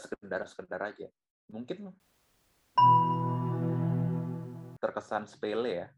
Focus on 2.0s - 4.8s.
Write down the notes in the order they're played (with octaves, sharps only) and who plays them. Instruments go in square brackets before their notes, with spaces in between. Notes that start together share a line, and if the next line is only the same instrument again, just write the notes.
[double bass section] B2 E3 [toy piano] B5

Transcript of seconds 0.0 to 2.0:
sekedar sekedar aja. Mungkin